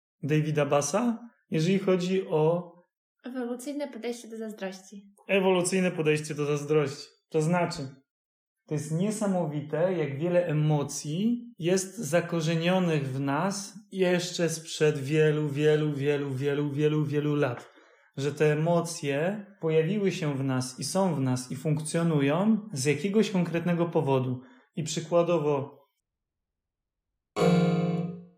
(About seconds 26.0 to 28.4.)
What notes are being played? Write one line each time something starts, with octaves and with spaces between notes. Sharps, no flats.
G#2 D#3 F3